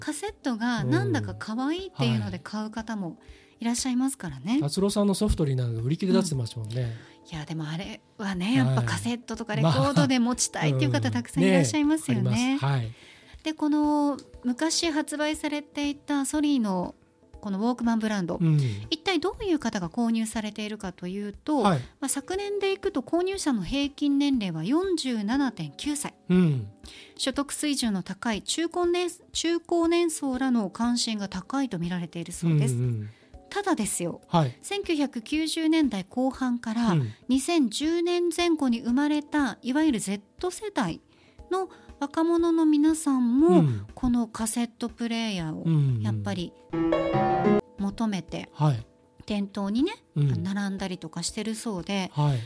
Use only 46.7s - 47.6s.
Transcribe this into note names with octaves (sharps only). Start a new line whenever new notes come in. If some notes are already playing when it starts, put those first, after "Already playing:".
E3
C#5
C#2
F3
G#3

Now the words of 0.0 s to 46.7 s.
カセットがなんだか可愛いっていうので買う方もいらっしゃいますからね。達郎さんのソフトリーなんか売り切れ出してましたもんね。いやでもあれはねやっぱはいカセットとかレコードで持ちたいっていう方うんたくさんいらっしゃいますよね。ありますはい。でこの昔発売されていたソニーのこのウォークマンブランド、うん。一体どういう方が購入されているかというと、はい。まあ、昨年でいくと購入者の平均年齢は47.9歳うん。所得水準の高い中高年中高年層らの関心が高いと見られているそうです、んんただですよはい。1990年代後半からうん2010年前後に生まれたいわゆる Z 世代 の若者の皆さんも、うんこのカセットプレーヤーをうんやっぱり